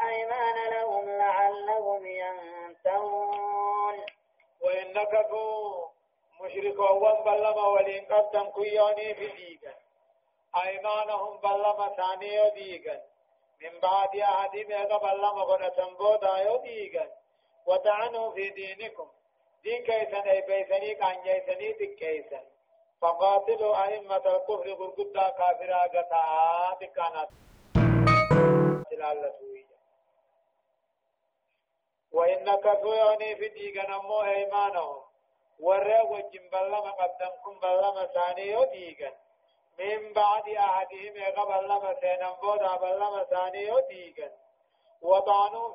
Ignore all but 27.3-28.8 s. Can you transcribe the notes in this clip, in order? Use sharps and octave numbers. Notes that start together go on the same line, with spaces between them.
A#1 D#3 E3
D#5 D#6 C#7
D3 E3 F#3 B4